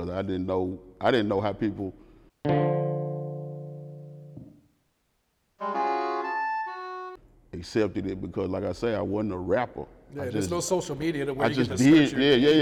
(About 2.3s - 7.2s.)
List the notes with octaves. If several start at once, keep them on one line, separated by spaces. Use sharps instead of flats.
D3 F3
G3 G#3
C#4 F4 F#4 G#4
A5
F#4